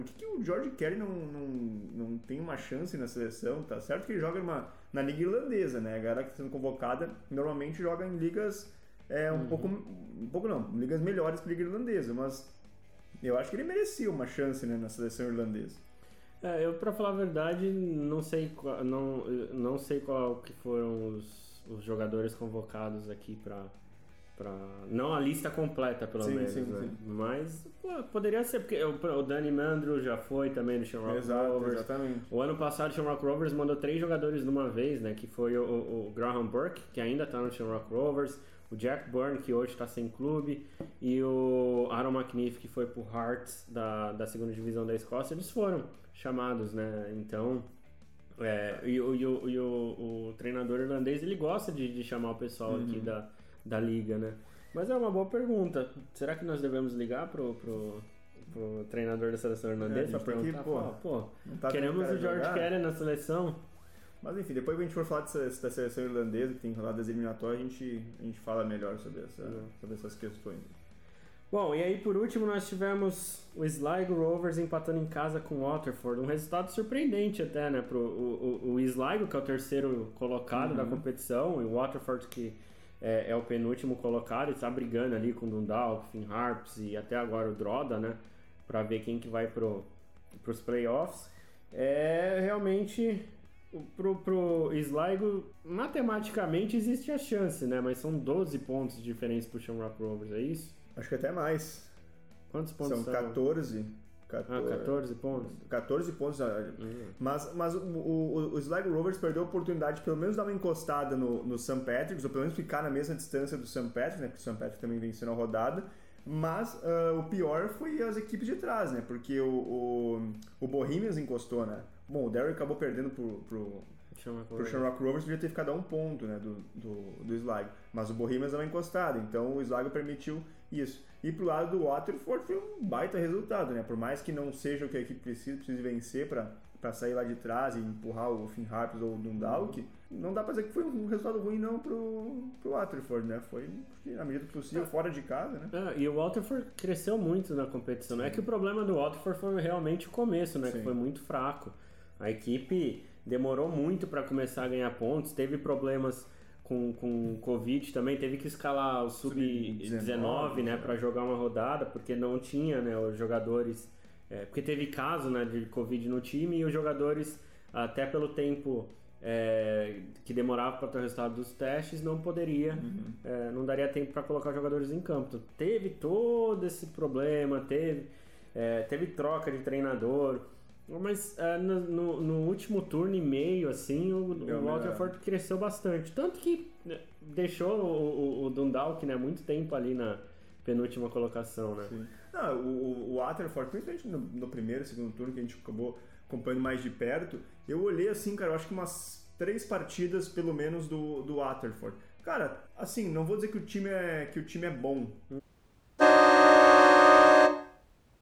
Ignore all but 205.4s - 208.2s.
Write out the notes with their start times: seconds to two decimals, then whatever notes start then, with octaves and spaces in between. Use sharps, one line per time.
206.00 D4 D#4 F#4 C5 C#5 D#5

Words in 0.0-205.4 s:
que, que o George Kelly não, não, não tem uma chance na seleção? Tá certo que ele joga numa, na liga irlandesa, né? A galera que está sendo convocada normalmente joga em ligas é, um pouco. Um pouco não, ligas melhores que a liga irlandesa, mas eu acho que ele merecia uma chance né, na seleção irlandesa. É, eu pra falar a verdade, não sei qual, não, não sei qual que foram os, os jogadores convocados aqui pra, pra. Não a lista completa, pelo Sim, menos, sim, né? sim. Mas pô, poderia ser, porque o, o Danny Mandro já foi também do Shamrock Exato, Rovers. exatamente. O ano passado o Shamrock Rovers mandou três jogadores de uma vez, né? Que foi o, o- o Graham Burke, que ainda tá no Shamrock Rovers, o Jack Byrne, que hoje está sem clube, e o Aaron McNiff, que foi pro Hearts da, da segunda divisão da Escócia. Eles foram chamados, né? Então. é, e o, e o- e o- o treinador irlandês ele gosta de, de chamar o pessoal Uhum. aqui da, da liga, né? Mas é uma boa pergunta. Será que nós devemos ligar pro, pro, pro treinador da seleção irlandesa É, pra perguntar? pô, Falar, pô, não tá queremos o George? Kelly na seleção. Mas enfim, depois que a gente for falar dessa, seleção irlandesa que tem rolado das eliminatórias, a gente, a gente fala melhor sobre, essa, sobre essas questões. Bom, e aí por último nós tivemos o Sligo Rovers empatando em casa com o Waterford. Um resultado surpreendente até, né? Pro, o, o, o Sligo, que é o terceiro colocado da competição, e o Waterford, que é, é o penúltimo colocado, está brigando ali com o Dundalk, Finn Harps e até agora o Droda, né? Pra ver quem que vai pro, pros playoffs. É realmente pro, pro Sligo, matematicamente existe a chance, né? Mas são 12 pontos diferentes pro Shamrock Rovers, é isso? Acho que até mais. Quantos pontos São são? 14. Ah, 14 pontos? 14 pontos. ah, Mas, mas o, o, o Sligo Rovers perdeu a oportunidade de pelo menos dar uma encostada no, no St. Patrick's, ou pelo menos ficar na mesma distância do St. Patrick's, né? Porque o St. Patrick também venceu na rodada. Mas ah, o pior foi as equipes de trás, né? Porque o, o, o Bohemians encostou, né? Bom, o Derry acabou perdendo pro, pro, Chama pro Shamrock Rovers podia ter ficado a um ponto né, do, do, do Sligo. Mas o Bohemians deu uma encostada, então o Sligo permitiu isso. E pro lado do Waterford foi um baita resultado, né? Por mais que não seja o que a equipe precisa, precise vencer para sair lá de trás e empurrar o Finn Harps ou o Dundalk, não dá pra dizer que foi um resultado ruim não pro, pro Waterford, né? Foi, na medida do possível, fora de casa, né? Ah, e o Waterford cresceu muito na competição. né? É que o problema do Waterford foi realmente o começo, né? Que Sim. foi muito fraco. A equipe demorou muito para começar a ganhar pontos, teve problemas com, com Covid também, teve que escalar o Sub-19, Sub-19, né, para jogar uma rodada, porque não tinha, né, os jogadores. é, porque teve caso, né, de Covid no time e os jogadores, até pelo tempo é, que demorava para ter o resultado dos testes, não poderia, é, não daria tempo para colocar jogadores em campo. Então, teve todo esse problema, teve, é, teve troca de treinador. Mas é, no, no- último turno e meio, assim, o, o Waterford cresceu bastante. Tanto que né, deixou o, o, o Dundalk né, muito tempo ali na penúltima colocação, né? Não, o, o- o Waterford, principalmente no, no primeiro, segundo turno, que a gente acabou acompanhando mais de perto, eu olhei assim, cara, eu acho que umas três partidas, pelo menos, do, do Waterford. Cara, assim, não vou dizer que o time é, que o time é bom,